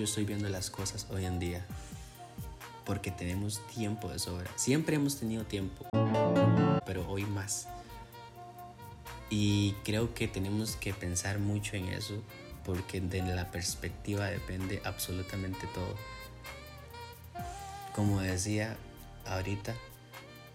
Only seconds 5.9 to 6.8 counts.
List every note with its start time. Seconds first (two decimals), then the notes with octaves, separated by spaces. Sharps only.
5.93 A2 C#4
6.10 A3 D4
6.25 F3
6.36 C#4
6.42 A2
6.57 A2 D3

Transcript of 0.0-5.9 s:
estoy viendo las cosas hoy en día. Porque tenemos tiempo de sobra. Siempre hemos tenido tiempo,